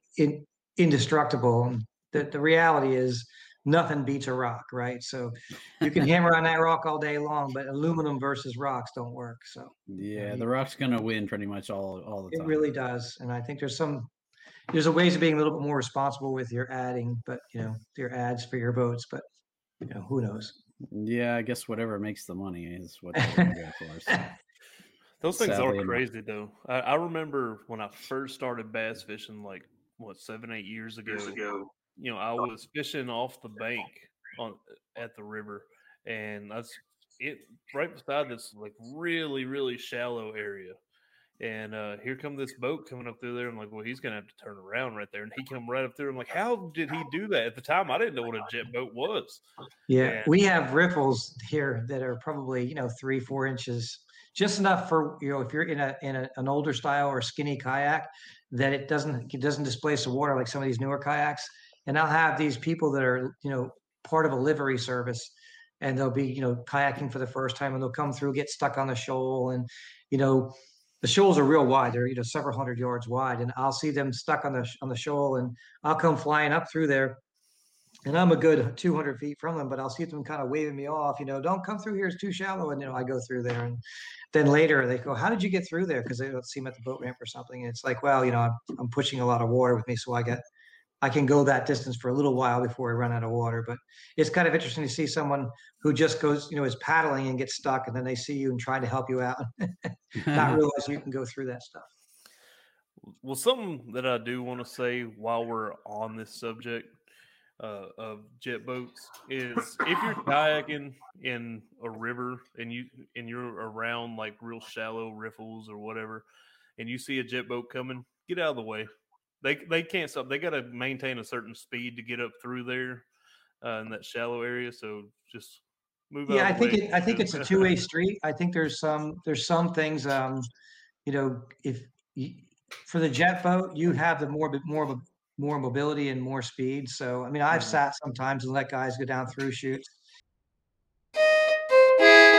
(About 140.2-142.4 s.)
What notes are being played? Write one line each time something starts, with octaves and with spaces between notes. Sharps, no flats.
D#5
C5
E4 G#4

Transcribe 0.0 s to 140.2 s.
in, indestructible. And the, the reality is, nothing beats a rock, right? So you can hammer on that rock all day long, but aluminum versus rocks don't work. So yeah, the rock's gonna win pretty much all all the time. It really does, and I think there's some there's a ways of being a little bit more responsible with your adding, but you know your ads for your boats, but you know who knows. Yeah, I guess whatever makes the money is what for. So. Those things Sadly, are crazy, though. I, I remember when I first started bass fishing, like what seven, eight years ago. Years ago you know, I was fishing off the bank on at the river, and that's it right beside this like really really shallow area. And uh, here come this boat coming up through there. I'm like, well, he's gonna have to turn around right there. And he come right up through. I'm like, how did he do that? At the time, I didn't know what a jet boat was. Yeah, and, we have riffles here that are probably you know three four inches, just enough for you know if you're in a in a, an older style or skinny kayak that it doesn't it doesn't displace the water like some of these newer kayaks and I'll have these people that are you know part of a livery service, and they'll be you know kayaking for the first time, and they'll come through, get stuck on the shoal, and you know the shoals are real wide; they're you know several hundred yards wide, and I'll see them stuck on the on the shoal, and I'll come flying up through there. And I'm a good 200 feet from them, but I'll see them kind of waving me off. You know, don't come through here; it's too shallow. And you know, I go through there, and then later they go, "How did you get through there?" Because they don't see them at the boat ramp or something. And it's like, well, you know, I'm, I'm pushing a lot of water with me, so I get I can go that distance for a little while before I run out of water. But it's kind of interesting to see someone who just goes, you know, is paddling and gets stuck, and then they see you and try to help you out, not realize you can go through that stuff. Well, something that I do want to say while we're on this subject, uh, of jet boats is if you're kayaking in a river and you and you're around like real shallow riffles or whatever, and you see a jet boat coming, get out of the way. They they can't stop. They got to maintain a certain speed to get up through there uh, in that shallow area. So just move. Yeah, I think it, I think it's a two way street. I think there's some there's some things. Um, you know, if you, for the jet boat, you have the more more of a more mobility and more speed. So, I mean, I've mm-hmm. sat sometimes and let guys go down through chutes.